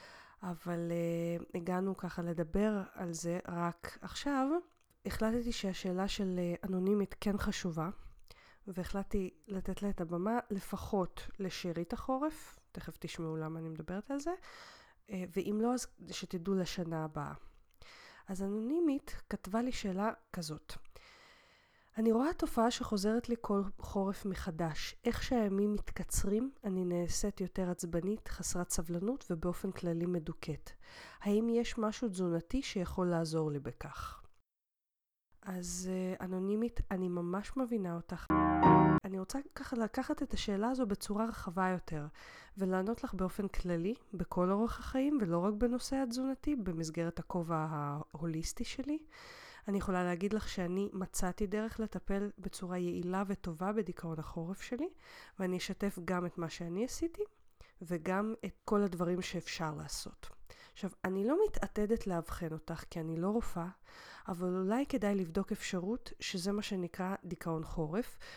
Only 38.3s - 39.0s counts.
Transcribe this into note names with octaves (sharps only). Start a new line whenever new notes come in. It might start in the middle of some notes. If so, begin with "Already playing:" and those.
Already playing: D#2 D#3 F#3
D#2 D#3 F#3 A#5